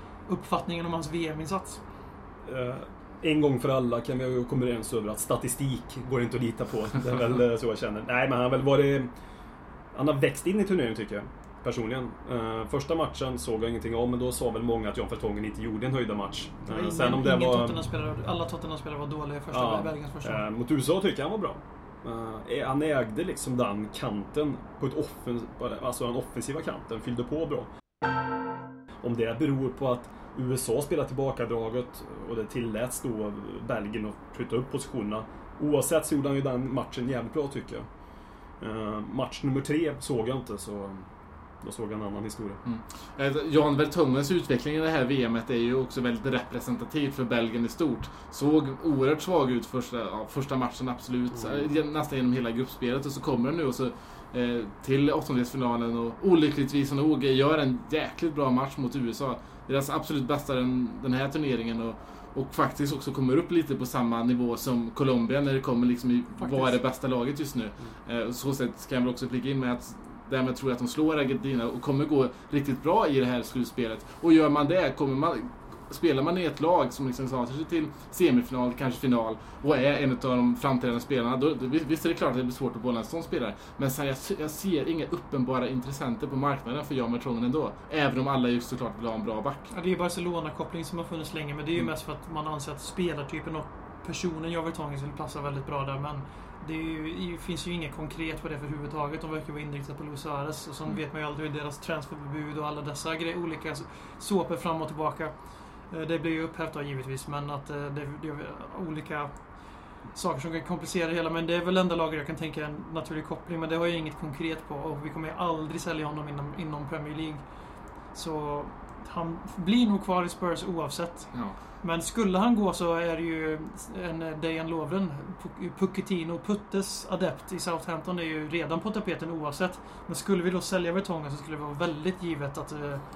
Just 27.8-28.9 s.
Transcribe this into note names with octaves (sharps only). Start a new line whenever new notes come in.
F1 A#4 A5 E6 G6